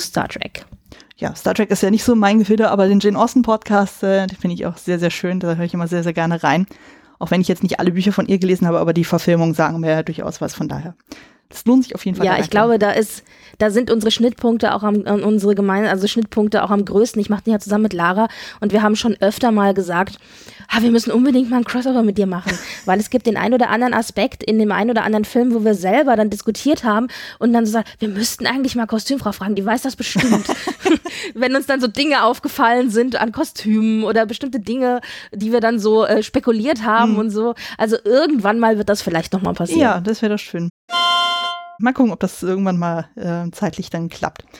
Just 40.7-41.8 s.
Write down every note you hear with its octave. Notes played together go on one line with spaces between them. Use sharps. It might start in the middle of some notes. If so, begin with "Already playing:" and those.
F5 C6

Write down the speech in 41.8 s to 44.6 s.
Mal gucken, ob das irgendwann mal äh, zeitlich dann klappt.